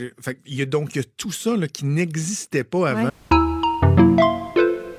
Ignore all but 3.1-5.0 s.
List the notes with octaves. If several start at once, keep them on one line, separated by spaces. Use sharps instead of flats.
D#2 E4 G#5 A#5 E6
A#5
F#2 C3 E3
F#3 A#3 E4
E5 F5 C6
F4 A4 B4 C5